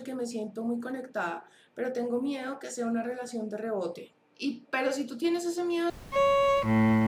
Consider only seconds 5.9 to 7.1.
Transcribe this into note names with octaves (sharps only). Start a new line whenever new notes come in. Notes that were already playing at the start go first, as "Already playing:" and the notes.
C#5
A2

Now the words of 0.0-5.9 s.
que me siento muy conectada, pero tengo miedo que sea una relación de rebote. Y, pero si tú tienes ese miedo